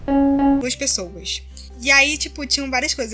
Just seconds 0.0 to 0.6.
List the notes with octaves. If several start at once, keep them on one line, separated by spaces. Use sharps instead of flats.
C#4
C#4